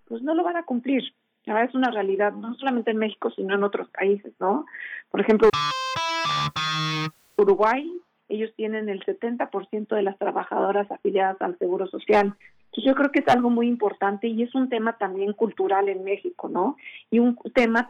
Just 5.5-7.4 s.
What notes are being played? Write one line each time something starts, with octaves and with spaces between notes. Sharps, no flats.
D3
C5
E4
D2 D3
D#3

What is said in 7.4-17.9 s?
Uruguay, ellos tienen el 70% de las trabajadoras afiliadas al Seguro Social. Yo creo que es algo muy importante y es un tema también cultural en México, ¿no? Y un tema